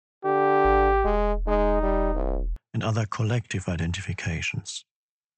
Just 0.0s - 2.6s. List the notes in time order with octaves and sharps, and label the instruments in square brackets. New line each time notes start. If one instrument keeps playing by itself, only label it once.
[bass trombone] D3 [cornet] G4
[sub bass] G#1
[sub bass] E1 [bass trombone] G#3
[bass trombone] G#3 [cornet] D#4
[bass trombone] G3
C2